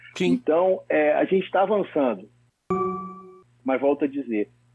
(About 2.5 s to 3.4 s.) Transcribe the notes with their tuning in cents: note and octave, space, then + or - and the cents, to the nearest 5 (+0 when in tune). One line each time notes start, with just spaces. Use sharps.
F#3 +0 F#4 +0 D6 -25